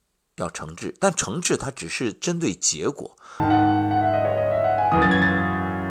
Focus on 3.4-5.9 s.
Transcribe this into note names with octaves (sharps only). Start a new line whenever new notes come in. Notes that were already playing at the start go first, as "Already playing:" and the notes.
Already playing: G#2 D#3 A5
F#5
F#5
E5
D#5
C#5
D#5
E5
F#5
G#5
F#2 E3 D#6
A6
G#6
A6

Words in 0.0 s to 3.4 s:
要惩治，但惩治它只是针对结果，